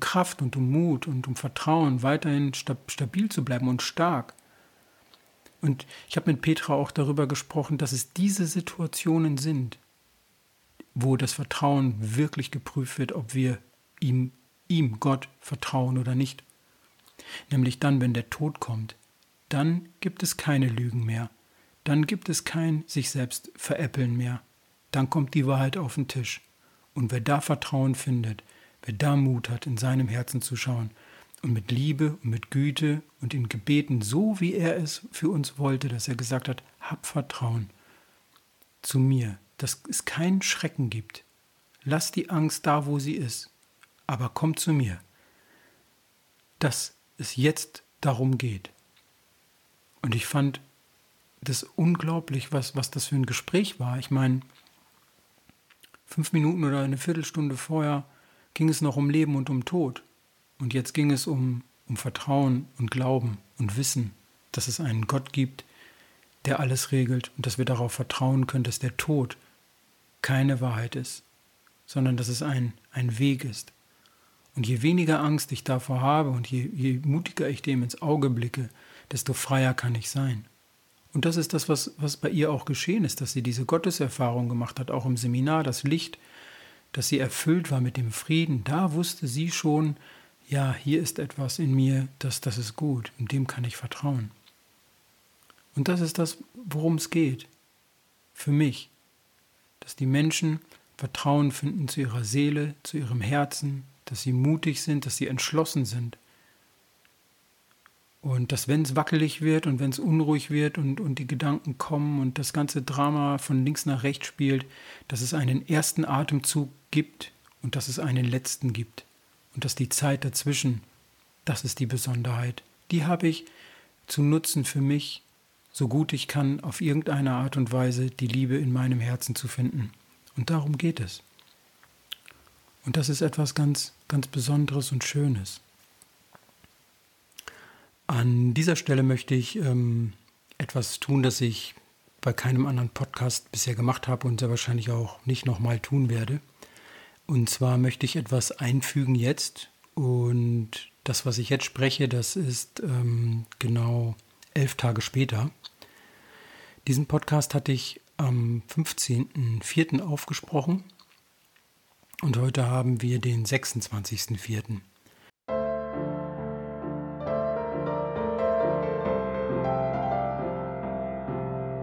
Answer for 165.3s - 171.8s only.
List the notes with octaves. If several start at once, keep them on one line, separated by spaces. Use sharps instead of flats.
D2 C5 E5
D3 F3
D2
D3 F3
D5
D2 C5 E5
A#4
D3 F3
A#4 D5
D2 A#4 D5
C5 E5
D3 F3 A#4 D5
A4 C5
D5
C2 A4 C5
A4 C5
C3 F3
E5 G5
C2 F5
G5
D5 F5
C3 F3
C2
C3 F3